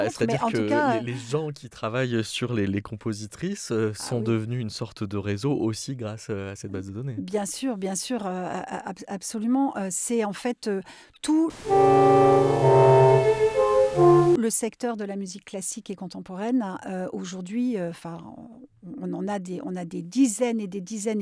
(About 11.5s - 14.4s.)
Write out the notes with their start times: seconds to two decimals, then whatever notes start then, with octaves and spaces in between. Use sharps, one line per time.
11.68 A#2 C#3 G4 A4
12.60 C3
13.54 G#4 C5
13.95 D3 F4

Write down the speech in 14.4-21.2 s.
le secteur de la musique classique et contemporaine. euh, Aujourd'hui, enfin, on en a des, on a des dizaines et des dizaines